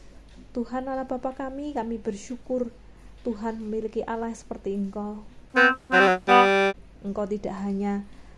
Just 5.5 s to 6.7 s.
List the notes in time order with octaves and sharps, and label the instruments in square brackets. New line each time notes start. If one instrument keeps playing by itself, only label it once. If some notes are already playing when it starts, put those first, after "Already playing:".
[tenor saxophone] B3 [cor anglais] C4
[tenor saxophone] F#3 [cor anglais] C4
[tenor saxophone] G3
F#3
[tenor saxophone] G3 [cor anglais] B3